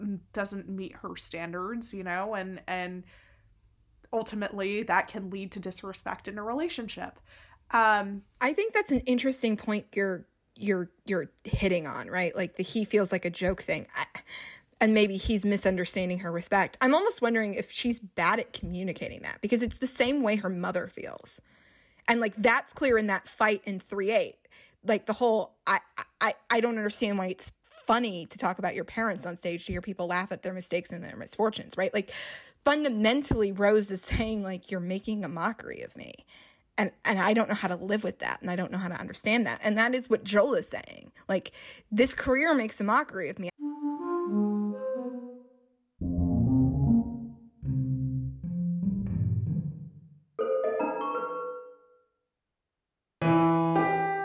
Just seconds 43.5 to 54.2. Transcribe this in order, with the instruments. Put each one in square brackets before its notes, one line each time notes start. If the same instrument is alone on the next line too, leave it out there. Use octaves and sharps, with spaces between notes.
[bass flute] D4
D4
F4
G#3
C5
B3
[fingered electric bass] F2
F2
A#2
C3
D#2
C#3
A#3
C#2 C3
F3
D#1 A1 G3
G2 A#2 E3
D3 E3 F#3 G3
[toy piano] A4 C5
A4 D#5
D4 B4 A#5
C#6
B4
[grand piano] E3
G4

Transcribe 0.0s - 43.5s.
doesn't meet her standards you know and and ultimately that can lead to disrespect in a relationship. Um, I think that's an interesting point you're you're you're hitting on, right? Like the he feels like a joke thing. I, and maybe he's misunderstanding her respect. I'm almost wondering if she's bad at communicating that because it's the same way her mother feels. And like that's clear in that fight in 3-8. Like the whole I I I don't understand why it's funny to talk about your parents on stage to hear people laugh at their mistakes and their misfortunes, right? Like fundamentally Rose is saying like you're making a mockery of me. And and I don't know how to live with that and I don't know how to understand that. And that is what Joel is saying. Like this career makes a mockery of me.